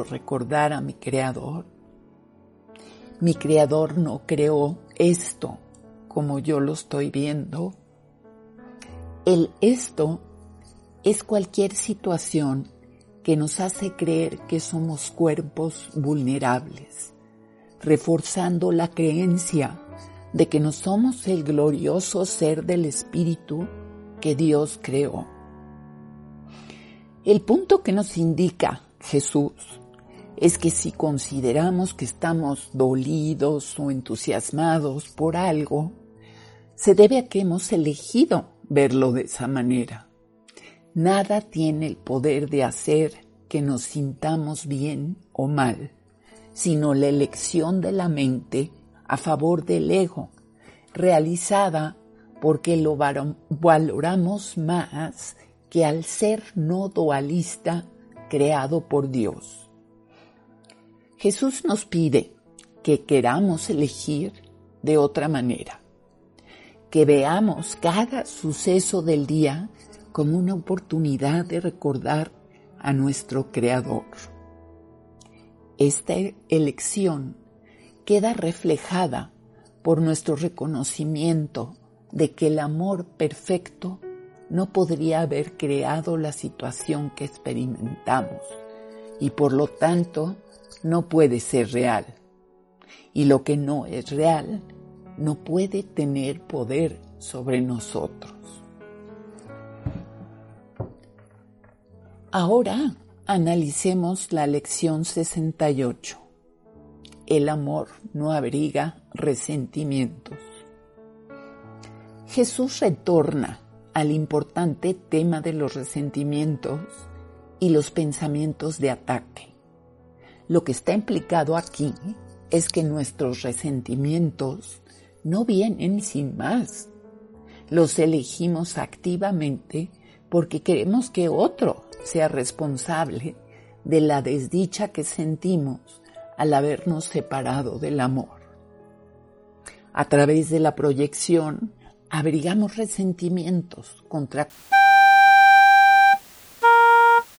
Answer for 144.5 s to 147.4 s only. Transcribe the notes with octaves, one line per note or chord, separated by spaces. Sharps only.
G5
A#4